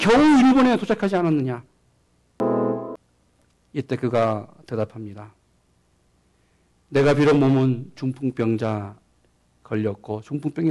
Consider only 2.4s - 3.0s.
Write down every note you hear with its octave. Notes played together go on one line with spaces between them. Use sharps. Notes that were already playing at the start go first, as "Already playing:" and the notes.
Already playing: B2 G#3 C4 E4 A4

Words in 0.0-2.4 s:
겨우 일본에 도착하지 않았느냐?